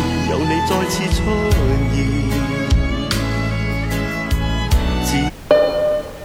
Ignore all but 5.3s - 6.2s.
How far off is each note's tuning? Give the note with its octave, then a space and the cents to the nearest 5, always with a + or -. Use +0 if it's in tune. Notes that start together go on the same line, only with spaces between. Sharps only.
D5 +40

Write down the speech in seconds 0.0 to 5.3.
有你再次出现，只